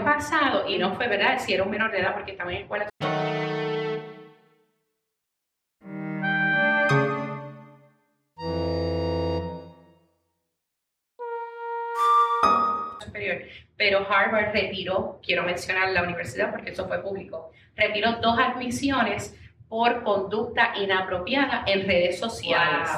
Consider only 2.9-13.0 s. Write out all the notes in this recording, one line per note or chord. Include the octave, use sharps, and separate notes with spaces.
D#3 F#3 A3 D#4
D#3 G3
G5
A3 D4
C#3 C#6 D#6
F2 E3 A#5
A#4
D6
D#6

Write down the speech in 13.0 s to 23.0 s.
superior, pero Harvard retiró, quiero mencionar la universidad porque eso fue público, retiró dos admisiones por conducta inapropiada en redes sociales.